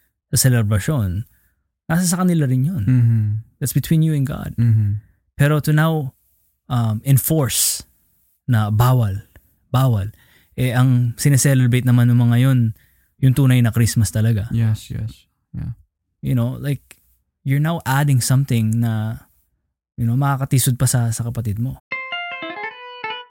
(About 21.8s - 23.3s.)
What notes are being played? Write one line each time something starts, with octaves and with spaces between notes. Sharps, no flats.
C5
F5
C5
E4
F4
G#4
A4
B4
A4
B4